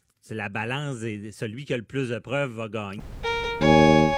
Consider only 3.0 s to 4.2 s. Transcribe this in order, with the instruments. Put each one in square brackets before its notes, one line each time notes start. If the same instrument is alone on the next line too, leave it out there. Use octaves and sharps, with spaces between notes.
[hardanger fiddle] A#4
[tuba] D#2 [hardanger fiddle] C#5 G#5